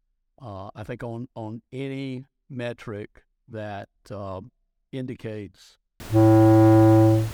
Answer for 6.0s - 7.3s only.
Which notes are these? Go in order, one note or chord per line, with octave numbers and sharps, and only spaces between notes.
A2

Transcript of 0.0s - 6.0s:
Uh, I think on on any metric that uh, indicates